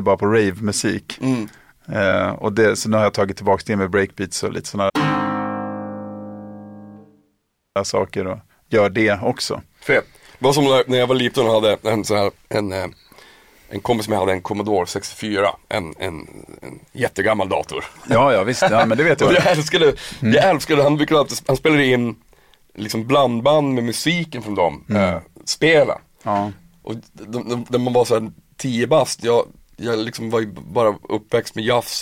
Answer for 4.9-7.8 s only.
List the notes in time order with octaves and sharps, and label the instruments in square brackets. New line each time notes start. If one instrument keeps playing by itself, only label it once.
[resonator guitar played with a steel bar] G#2 D3 D#3 C4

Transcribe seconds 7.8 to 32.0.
där saker och gör det också. Fett. Det var som när- jag var liten och hade en så här, en, eh, en kompis som hade en Commodore 64. En, en, en jättegammal dator. Ja, ja visst, ja, men det vet jag. jag älskade, jag älskade, han brukade han spelade in liksom blandband med musiken från dem, eh, spela. Ja. Och när man var såhär 10 bast, jag, jag liksom var ju bara uppväxt med jazz